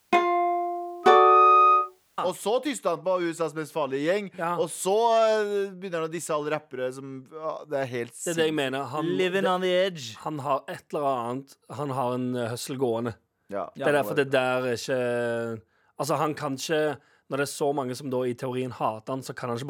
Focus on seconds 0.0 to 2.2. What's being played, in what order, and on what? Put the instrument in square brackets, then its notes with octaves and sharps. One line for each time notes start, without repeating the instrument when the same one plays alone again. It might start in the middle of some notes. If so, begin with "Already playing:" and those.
[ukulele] F4 F5
[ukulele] F#4 A4 D5 [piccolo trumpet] D#6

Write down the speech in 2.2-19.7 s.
Og så tysta han på USAs mest farlige gjeng. Ja. Og så uh, begynner han å disse alle rappere som uh, Det er helt Det er det jeg mener. Han, Living on the edge. han har et eller annet Han har en uh, høssel gående. Ja. Det er derfor det der er ikke Altså, han kan ikke Når det er så mange som da i teorien hater han, så kan han ikke